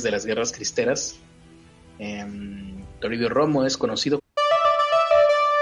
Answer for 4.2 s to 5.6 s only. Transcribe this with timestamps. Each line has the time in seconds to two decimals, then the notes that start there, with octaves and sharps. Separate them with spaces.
4.37 D5
4.51 E5
4.65 D5
4.79 D5
4.92 E5
5.11 D5
5.29 D5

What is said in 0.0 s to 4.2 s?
de las guerras cristeras. Em, Toribio Romo es conocido